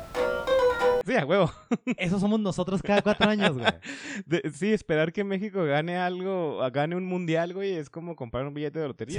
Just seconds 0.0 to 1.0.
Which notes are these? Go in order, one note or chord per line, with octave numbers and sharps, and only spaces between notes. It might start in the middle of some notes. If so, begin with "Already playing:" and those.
Already playing: E5
B2 F#3 A#3
C5
B4
A#4
B2 G3 A#3 B4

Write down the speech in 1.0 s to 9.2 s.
Sí, a huevo. Eso somos nosotros cada cuatro años, güey. De- sí, esperar que México gane algo, gane un mundial, güey, es como comprar un billete de lotería.